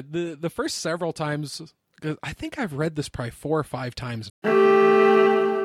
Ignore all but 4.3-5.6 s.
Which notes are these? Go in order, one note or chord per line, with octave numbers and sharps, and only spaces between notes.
A3 G4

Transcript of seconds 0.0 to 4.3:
the the first several times I think I've read this probably four or five times